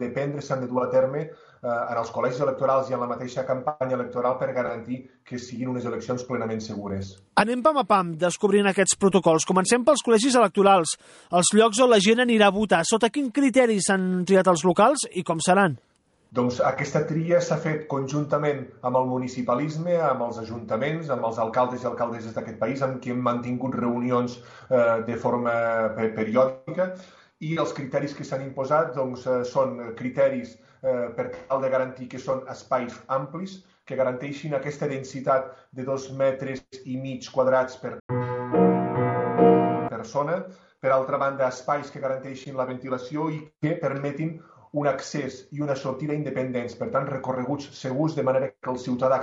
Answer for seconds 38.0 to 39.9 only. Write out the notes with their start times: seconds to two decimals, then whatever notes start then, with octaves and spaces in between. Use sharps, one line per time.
38.09 B2
38.52 F#3 A#3 D#4
38.95 B2
39.37 F#3 A#3 D#4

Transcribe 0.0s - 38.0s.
de prendre, s'han de dur a terme eh, en els col·legis electorals i en la mateixa campanya electoral per garantir que siguin unes eleccions plenament segures. Anem pam a pam descobrint aquests protocols. Comencem pels col·legis electorals, els llocs on la gent anirà a votar. Sota quin criteri s'han triat els locals i com seran? Doncs aquesta tria s'ha fet conjuntament amb el municipalisme, amb els ajuntaments, amb els alcaldes i alcaldesses d'aquest país, amb qui hem mantingut reunions eh, de forma periòdica. I els criteris que s'han imposat doncs, eh, són criteris eh, per tal de garantir que són espais amplis, que garanteixin aquesta densitat de dos metres i mig quadrats per